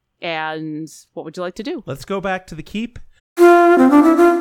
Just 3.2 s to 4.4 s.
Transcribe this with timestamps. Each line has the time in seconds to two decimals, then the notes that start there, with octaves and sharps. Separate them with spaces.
3.39 F4
3.78 C4
3.90 D4
4.03 E4
4.17 F4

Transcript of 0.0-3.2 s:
And what would you like to do? Let's go back to the keep.